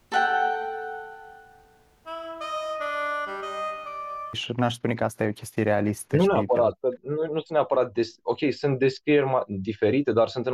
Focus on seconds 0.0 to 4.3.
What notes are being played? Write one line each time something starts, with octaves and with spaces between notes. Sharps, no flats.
A4 F#5 G5
E4
D#5
D4
G3
D#5
D5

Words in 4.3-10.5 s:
Și n-aș spune că asta e o chestie realistă, Nu știi? neapărat, că nu, nu sunt neapărat, des, ok, sunt descrieri ma- diferite, dar sunt în